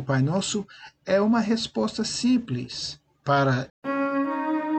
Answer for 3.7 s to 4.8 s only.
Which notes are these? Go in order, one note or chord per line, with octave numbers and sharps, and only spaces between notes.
C#4
D#4